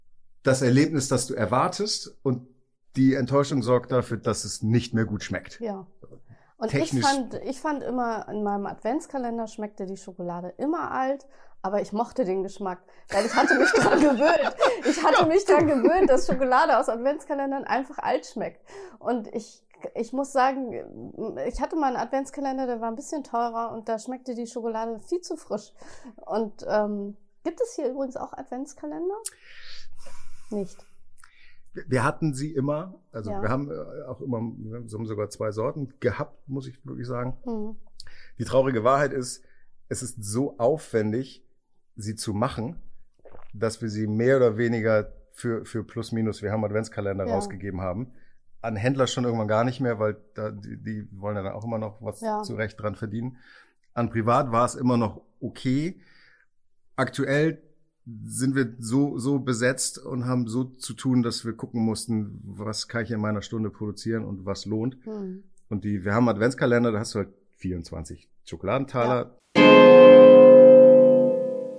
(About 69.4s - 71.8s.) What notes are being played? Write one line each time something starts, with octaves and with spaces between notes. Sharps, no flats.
D3 F3 G#3 B3 C5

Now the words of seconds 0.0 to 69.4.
das Erlebnis, das du erwartest und die Enttäuschung sorgt dafür, dass es nicht mehr gut schmeckt. Ja. Und ich fand, ich fand immer, in meinem Adventskalender schmeckte die Schokolade immer alt, aber ich mochte den Geschmack, weil ich hatte mich dran gewöhnt. Ich hatte mich dran gewöhnt, dass Schokolade aus Adventskalendern einfach alt schmeckt. Und ich, ich muss sagen, ich hatte mal einen Adventskalender, der war ein bisschen teurer und da schmeckte die Schokolade viel zu frisch. Und ähm, gibt es hier übrigens auch Adventskalender? Nicht. Wir hatten sie immer, also ja. wir haben äh, auch immer, wir haben sogar zwei Sorten gehabt, muss ich wirklich sagen. Mhm. Die traurige Wahrheit ist, es ist so aufwendig, sie zu machen, dass wir sie mehr oder weniger für, für plus minus, wir haben Adventskalender ja. rausgegeben haben. An Händler schon irgendwann gar nicht mehr, weil da, die, die wollen ja dann auch immer noch was ja. zurecht dran verdienen. An Privat war es immer noch okay. Aktuell sind wir so, so besetzt und haben so zu tun, dass wir gucken mussten, was kann ich in meiner Stunde produzieren und was lohnt. Mhm. Und die, wir haben Adventskalender, da hast du halt 24 Schokoladentaler. Ja.